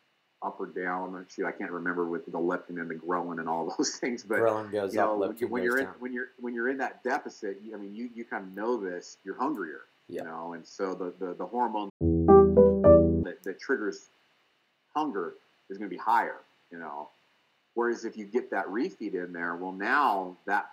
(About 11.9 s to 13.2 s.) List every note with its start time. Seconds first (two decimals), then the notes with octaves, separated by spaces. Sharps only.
12.01 E2
12.28 G3 G4
12.57 G3 B4
12.84 E2 D5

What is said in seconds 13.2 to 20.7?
that, that triggers hunger is going to be higher, you know. Whereas if you get that refeed in there, well, now that